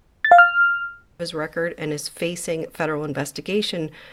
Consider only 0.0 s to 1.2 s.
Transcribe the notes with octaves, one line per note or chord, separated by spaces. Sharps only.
A6
F5
F6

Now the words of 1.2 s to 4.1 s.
his record and is facing federal investigation